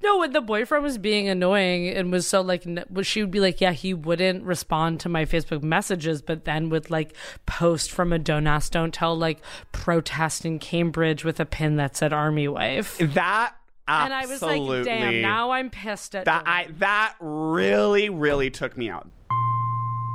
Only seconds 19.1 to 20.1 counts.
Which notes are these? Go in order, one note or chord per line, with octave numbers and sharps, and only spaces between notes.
A#2 C6